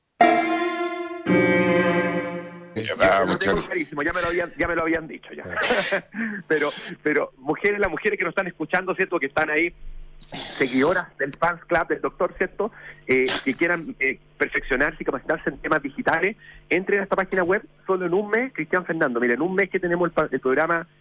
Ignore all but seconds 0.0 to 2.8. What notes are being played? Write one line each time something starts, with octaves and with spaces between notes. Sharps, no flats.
E4 F4 F5 A#6
B1 G2 F3 F#3